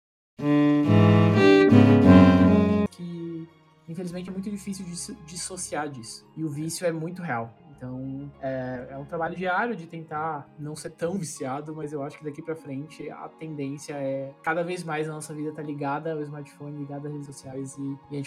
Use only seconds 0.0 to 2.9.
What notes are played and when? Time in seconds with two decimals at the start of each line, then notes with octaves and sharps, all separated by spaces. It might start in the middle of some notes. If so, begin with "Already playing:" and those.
0.40 D3
0.86 G#2 E3
1.36 D4 G4
1.70 G#2 C#3 B3
2.03 F#2 C4
2.47 G#3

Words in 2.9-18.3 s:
que, infelizmente, é muito difícil de se- dissociar disso. E o vício é muito real. Então, é, é um trabalho diário de tentar não ser tão viciado, mas eu acho que daqui pra frente a tendência é cada vez mais a nossa vida tá ligada ao smartphone, ligada às redes sociais e, e a gente